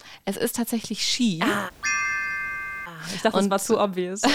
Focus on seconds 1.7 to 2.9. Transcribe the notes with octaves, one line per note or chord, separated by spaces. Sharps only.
D6 G6 A6 C7 D#7 E7